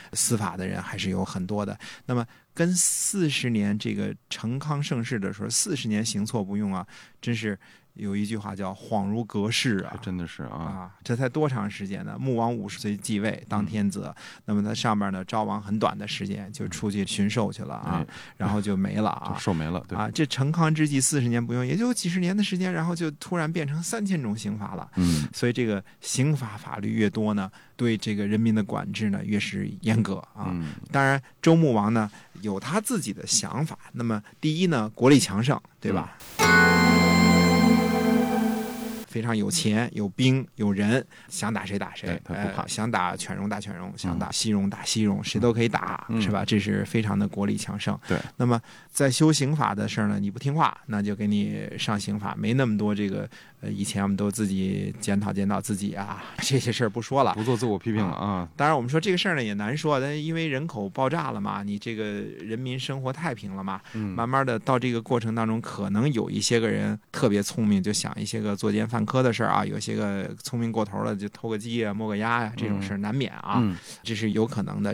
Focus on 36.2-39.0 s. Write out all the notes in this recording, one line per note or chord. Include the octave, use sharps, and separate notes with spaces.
F2 A3 B3 F#4 G#4 A4 G5 C6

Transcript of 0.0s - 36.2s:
司法的人还是有很多的。那么跟四十年这个成康盛世的时候，四十年行错不用啊，真是有一句话叫恍如隔世啊。真的是啊，啊，这才多长时间呢？穆王五十岁继位当天子，那么他上面呢，昭王很短的时间就出去巡狩去了啊，然后就没了就啊。寿没了，对，啊，这成康之际四十年不用，也就几十年的时间，然后就突然变成三千种刑法了。嗯所以这个刑法法律越多呢，对这个人民的管制呢越是严格啊。嗯当然，周穆王呢有他自己的想法。那么，第一呢，国力强盛，对吧？